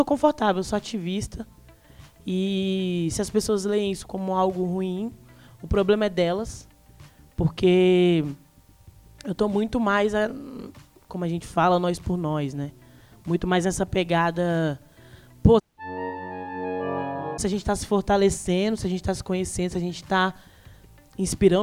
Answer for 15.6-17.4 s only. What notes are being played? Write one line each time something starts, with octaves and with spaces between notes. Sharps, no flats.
F#2 A5
A#5
F#2 A5
G#5
F#2 A5
G#5
C#3 D5
G#5
D#3 G#5